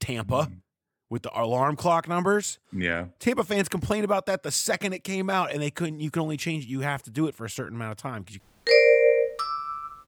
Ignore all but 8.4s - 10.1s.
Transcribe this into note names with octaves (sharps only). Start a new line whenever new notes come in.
A#4 C5 D5
D6 E6